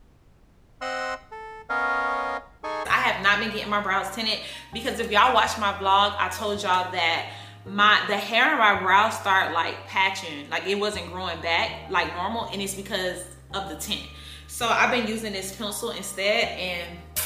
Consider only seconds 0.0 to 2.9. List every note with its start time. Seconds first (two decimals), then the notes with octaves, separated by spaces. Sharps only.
0.81 C4 D#5 F#5 C6 E6 F#6
1.31 A4
1.69 B3 C#4 A#4 C#5 D#5 F5
2.64 D#4 G#4 A4 G#5 C#6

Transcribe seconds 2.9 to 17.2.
I have not been getting my brows tinted because if y'all watch my vlog, I told y'all that my the hair on my brows start like patching, like it wasn't growing back like normal, and it's because of the tint. So I've been using this pencil instead, and